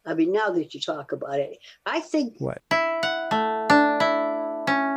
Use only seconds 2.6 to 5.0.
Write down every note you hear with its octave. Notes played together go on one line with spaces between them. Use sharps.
E4
F#5
A3
D4
E4
C#4